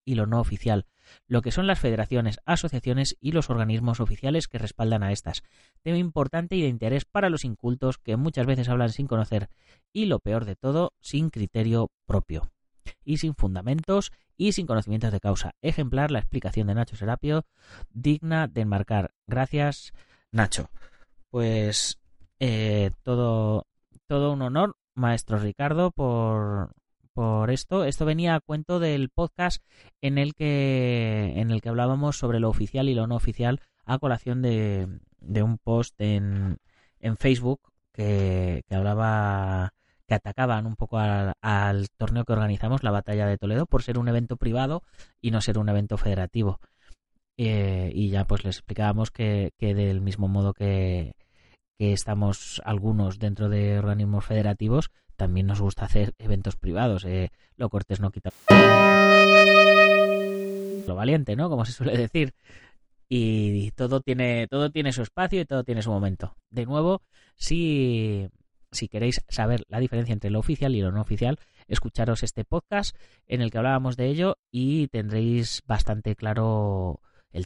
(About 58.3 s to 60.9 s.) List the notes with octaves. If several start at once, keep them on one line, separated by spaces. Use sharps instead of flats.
G3 D#5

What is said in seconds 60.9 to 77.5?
lo valiente, ¿no? Como se suele decir. Y todo tiene, todo tiene su espacio y todo tiene su momento. De nuevo, si, si queréis saber la diferencia entre lo oficial y lo no oficial, escucharos este podcast en el que hablábamos de ello y tendréis bastante claro el